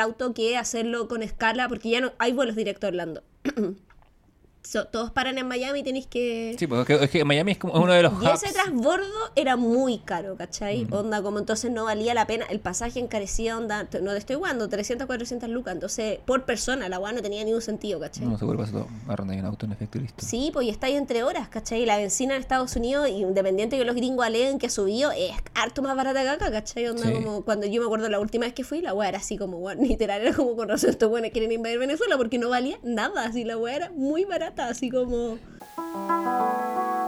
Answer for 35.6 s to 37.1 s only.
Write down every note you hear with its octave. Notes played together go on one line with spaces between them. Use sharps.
G#5
E4
G3
E4
B3
A3
E5
F#4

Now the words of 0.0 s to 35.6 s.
auto que hacerlo con escala, porque ya no hay vuelos directos a Orlando. So- todos paran en Miami y tenéis que... Sí, pues es que, Miami es como uno de los Y hubs. ese transbordo era muy caro, ¿cachai? Onda, como entonces no valía la pena. El pasaje encarecía, onda, no te estoy jugando, 300, 400 lucas. Entonces, por persona, la weá no tenía ningún sentido, ¿cachai? No, seguro pasa todo. Arrendar un auto en efecto y listo. Sí, pues y está ahí entre horas, ¿cachai? La benzina en Estados Unidos, independiente que los gringos aleguen que ha subido, es harto más barata que acá, ¿cachai? Onda Sí. como cuando yo me acuerdo la última vez que fui, la weá era así como, weón, literal, era como con razón estos weones quieren invadir Venezuela porque no valía nada, así la weá era muy barata, así como...